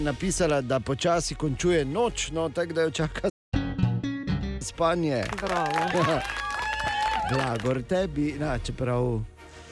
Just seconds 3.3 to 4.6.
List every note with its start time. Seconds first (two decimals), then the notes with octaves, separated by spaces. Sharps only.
3.53 F1 F#2 C#4
3.78 A#2 F#3
4.03 C#4
4.27 C2 G2 D3 F#3
4.41 C2 G3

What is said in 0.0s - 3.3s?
napisala, da počasi končuje noč, no tako da jo čaka